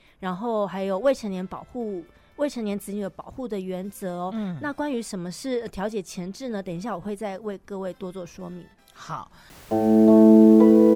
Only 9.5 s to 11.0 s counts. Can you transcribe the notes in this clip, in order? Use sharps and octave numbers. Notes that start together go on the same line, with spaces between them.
A2
A3
B4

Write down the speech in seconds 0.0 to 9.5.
然后还有未成年保护未成年子女的保护的原则哦。嗯，那关于什么是调解前置呢？等一下我会再为各位多做说明。好。